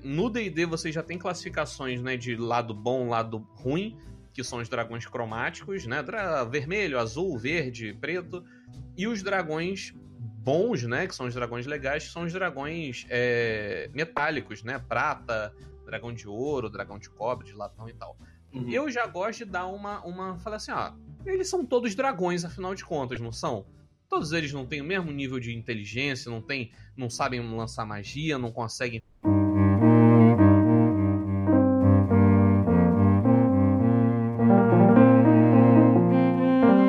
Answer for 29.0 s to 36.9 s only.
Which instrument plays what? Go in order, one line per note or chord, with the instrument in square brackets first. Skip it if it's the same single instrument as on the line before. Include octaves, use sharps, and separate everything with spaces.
[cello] G2 [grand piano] D#4
[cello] G2
[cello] A#2 [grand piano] D#4
[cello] G2 [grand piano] D#4
[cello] A#2
G2
G2
[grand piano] D#4
C4
[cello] G2
[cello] G2 [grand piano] A#3
[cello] F2 [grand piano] A#3
[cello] G2
[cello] A#2 [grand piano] C4
[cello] G2
A#2
[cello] A#2 [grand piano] A#3
[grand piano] G3
A#3
[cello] A#2 [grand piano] F3
[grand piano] G3
A#3
[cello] A#2 [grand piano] C4
[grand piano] D#4
C4
C4
D#4
C4
F3
[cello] C4
C4
[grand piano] A#3
G3